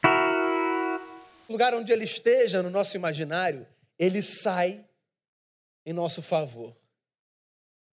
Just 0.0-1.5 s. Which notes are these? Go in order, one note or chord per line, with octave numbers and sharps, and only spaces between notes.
E4 F#4 A#4